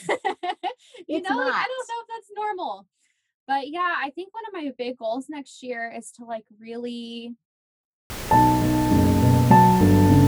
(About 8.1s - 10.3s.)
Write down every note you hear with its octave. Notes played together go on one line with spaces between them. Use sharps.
B1 A5
B1
F#1
B2
F#3 A5
G1
C#3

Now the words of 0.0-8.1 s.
you It's know, like, I don't know if that's normal. But yeah, I think one of my big goals next year is to like really